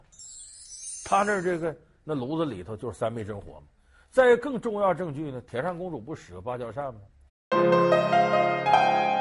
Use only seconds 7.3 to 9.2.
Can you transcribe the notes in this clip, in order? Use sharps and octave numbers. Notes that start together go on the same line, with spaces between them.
C#2 C#3 F3 C5
C5
D#5
F5
D#5
G#5
G5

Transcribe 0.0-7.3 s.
他那这个那炉子里头就是三昧真火嘛。再更重要证据呢，铁扇公主不使个芭蕉扇吗？